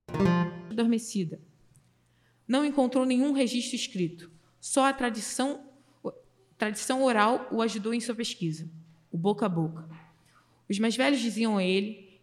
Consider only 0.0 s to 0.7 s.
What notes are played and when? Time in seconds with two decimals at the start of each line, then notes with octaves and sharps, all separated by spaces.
0.08 F2
0.14 D#3
0.20 G3
0.25 F3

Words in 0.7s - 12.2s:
adormecida. Não encontrou nenhum registro escrito, só a tradição, tradição oral o ajudou em sua pesquisa, o boca a boca. Os mais velhos diziam a ele